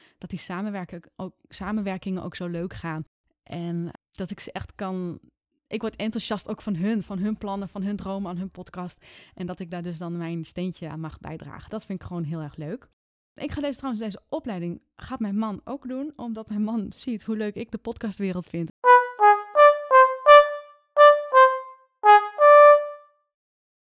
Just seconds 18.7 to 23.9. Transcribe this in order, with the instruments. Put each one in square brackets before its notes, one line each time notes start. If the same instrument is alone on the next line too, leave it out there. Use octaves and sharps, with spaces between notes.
[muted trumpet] B4
G#4
D5
C5
D5
D5
C5
G#4
D5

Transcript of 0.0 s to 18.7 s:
dat die samenwerking ook, samenwerkingen ook zo leuk gaan. En dat ik ze echt kan, ik word enthousiast ook van hun, van hun plannen, van hun dromen, aan hun podcast. En dat ik daar dus dan mijn steentje aan mag bijdragen. Dat vind ik gewoon heel erg leuk. Ik ga deze trouwens, deze opleiding gaat mijn man ook doen, omdat mijn man ziet hoe leuk ik de podcastwereld vind.